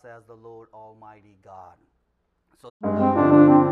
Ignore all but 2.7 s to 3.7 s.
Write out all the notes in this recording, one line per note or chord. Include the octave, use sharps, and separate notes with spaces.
G2 G#3
C4
D3 F3 C4 D4 F4
D4
C4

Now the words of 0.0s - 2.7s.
says the lord almighty god so